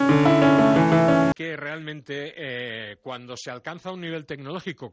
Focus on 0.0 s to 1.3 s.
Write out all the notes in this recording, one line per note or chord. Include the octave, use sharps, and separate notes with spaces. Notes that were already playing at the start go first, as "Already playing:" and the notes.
Already playing: C#4
D3
E4
C#4
A3
E3
E3
C#4